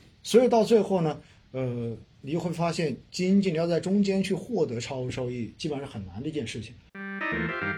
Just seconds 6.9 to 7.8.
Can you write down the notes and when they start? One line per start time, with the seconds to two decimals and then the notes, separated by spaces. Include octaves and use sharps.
6.95 G3
7.21 D#4 E4 D5 D#5 A#5
7.32 D#2 E3 F3 A3 A#4
7.49 F4 G4 C5 E5
7.61 G2 D#3 G4 F5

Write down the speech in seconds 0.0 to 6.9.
所以到最后呢，呃，你会发现基金经理要在中间去获得超额收益，基本上是很难的一件事情。